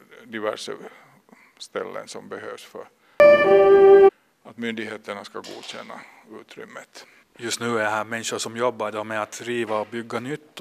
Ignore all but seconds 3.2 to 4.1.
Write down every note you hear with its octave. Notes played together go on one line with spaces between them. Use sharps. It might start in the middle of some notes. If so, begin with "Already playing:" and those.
Already playing: D5
G4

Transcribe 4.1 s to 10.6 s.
att myndigheterna ska godkänna utrymmet. Just nu är här människor som jobbar med att riva och bygga nytt.